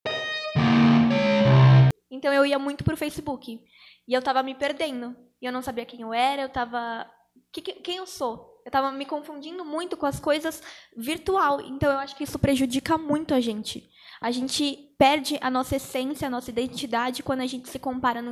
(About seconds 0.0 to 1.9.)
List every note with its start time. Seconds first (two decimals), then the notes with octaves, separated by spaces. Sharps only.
0.07 D#5
0.56 D3 A#3
1.10 G#3 C#5
1.45 C2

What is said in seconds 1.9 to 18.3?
então eu ia muito pro Facebook. E eu tava me perdendo. E eu não sabia quem eu era, eu tava. que- que- quem eu sou? Eu tava me confundindo muito com as coisas virtual. Então eu acho que isso prejudica muito a gente. A gente perde a nossa essência, a nossa identidade quando a gente se compara no